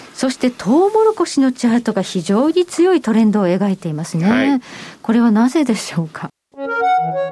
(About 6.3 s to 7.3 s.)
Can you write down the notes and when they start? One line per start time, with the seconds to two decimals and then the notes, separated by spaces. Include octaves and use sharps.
6.55 C#4
6.66 A#4
6.82 F#5
7.00 E3
7.14 C#5